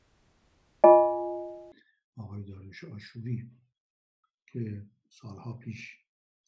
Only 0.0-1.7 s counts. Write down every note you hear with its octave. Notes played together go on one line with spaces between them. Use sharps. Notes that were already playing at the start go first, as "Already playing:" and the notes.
F4 G#4 D#5 G#5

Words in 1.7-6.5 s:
آقای داروش آشوری که سالها پیش